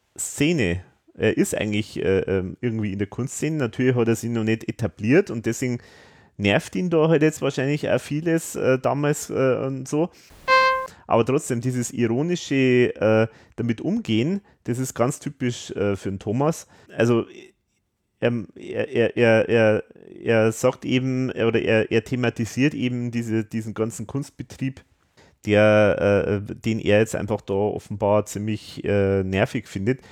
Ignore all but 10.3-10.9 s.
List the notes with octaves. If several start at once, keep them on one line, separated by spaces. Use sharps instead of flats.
C5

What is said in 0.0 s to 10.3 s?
Szene. Er ist eigentlich äh, ähm, irgendwie in der Kunstszene. Natürlich hat er sich noch nicht etabliert und deswegen nervt ihn da halt jetzt wahrscheinlich auch vieles äh, damals äh, und so.